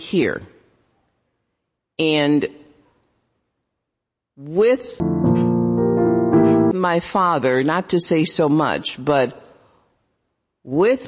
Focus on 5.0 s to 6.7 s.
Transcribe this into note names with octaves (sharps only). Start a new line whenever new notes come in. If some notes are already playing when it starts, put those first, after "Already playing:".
Already playing: F2 D3 A3 D4 E4 F4
A#2 F3 A#3
G4 A#4
F4
E4 G4
A2 E3 A#3 E4 G4